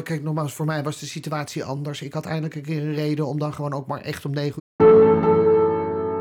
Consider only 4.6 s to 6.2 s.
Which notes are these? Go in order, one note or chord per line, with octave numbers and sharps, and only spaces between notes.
F#2 E3 A3 A4
A4
A4